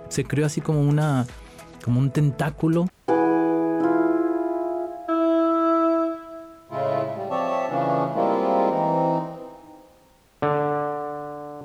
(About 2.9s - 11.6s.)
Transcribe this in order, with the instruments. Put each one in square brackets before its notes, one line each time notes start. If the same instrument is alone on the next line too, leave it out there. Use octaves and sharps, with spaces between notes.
[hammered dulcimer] E3 G#4 F#5 D6
E4 F4
[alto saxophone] E4
[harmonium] A2 C#3 G#3 A3 E4 F4
G3
F3 C4 C#5 D5 E5 A5
C#3 E3 F3 A3 C#4 D4
G3 G#3 A#3 C4 E4 F4
E3 C4 D#4
[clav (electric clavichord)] D3